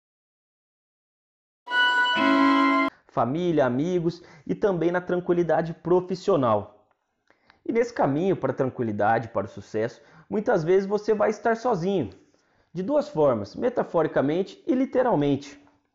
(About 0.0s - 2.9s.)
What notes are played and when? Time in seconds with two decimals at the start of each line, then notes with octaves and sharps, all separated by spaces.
1.69 B5 F#6
2.15 C#4 E4 C6